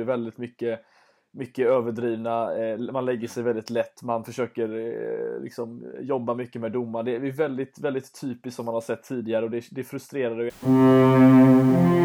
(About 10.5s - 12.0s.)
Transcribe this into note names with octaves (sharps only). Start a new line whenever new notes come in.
C3
F3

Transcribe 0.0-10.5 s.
det väldigt mycket mycket överdrivna, eh, man lägger sig väldigt lätt, man försöker eh, liksom jobba mycket med domar. Det är väldigt, väldigt typiskt som man har sett tidigare och det, det frustrerar ju